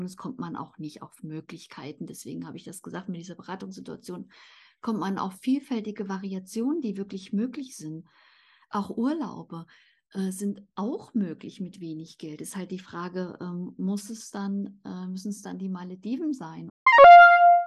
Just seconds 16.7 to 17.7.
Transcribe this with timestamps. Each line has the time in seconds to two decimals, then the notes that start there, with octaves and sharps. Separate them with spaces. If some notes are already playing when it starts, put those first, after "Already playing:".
16.86 C6
16.92 A#5
16.98 C#5
17.04 F5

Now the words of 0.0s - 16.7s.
ist, kommt man auch nicht auf Möglichkeiten. Deswegen habe ich das gesagt, mit dieser Beratungssituation kommt man auf vielfältige Variationen, die wirklich möglich sind. Auch Urlaube äh, sind auch möglich mit wenig Geld. Ist halt die Frage, ähm, muss es dann, äh, müssen es dann die Malediven sein